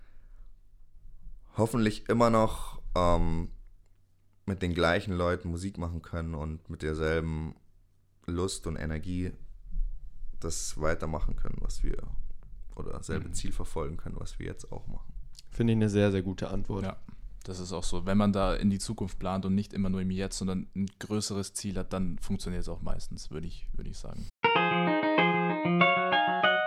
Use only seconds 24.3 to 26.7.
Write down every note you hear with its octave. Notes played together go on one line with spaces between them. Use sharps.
A#4
F3 G#4 C5
F3
D#4
D#4
F3 G#4 C5
F3
D#4
F3
F#3 C#5 F5
F#3
D#4 F5 G#5
F#3
F#3 D#5 F#5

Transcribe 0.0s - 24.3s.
hoffentlich immer noch ähm, mit den gleichen Leuten Musik machen können und mit derselben Lust und Energie das weitermachen können, was wir oder dasselbe mhm. Ziel verfolgen können, was wir jetzt auch machen. Finde ich eine sehr, sehr gute Antwort. Ja, das ist auch so. Wenn man da in die Zukunft plant und nicht immer nur im Jetzt, sondern ein größeres Ziel hat, dann funktioniert es auch meistens, würde ich, würd ich sagen.